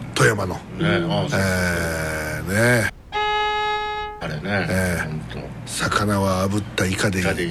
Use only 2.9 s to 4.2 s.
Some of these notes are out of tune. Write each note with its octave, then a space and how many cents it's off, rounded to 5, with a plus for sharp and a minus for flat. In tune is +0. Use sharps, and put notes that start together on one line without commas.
G#4 +25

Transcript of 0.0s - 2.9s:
富山の。ねえー、ね。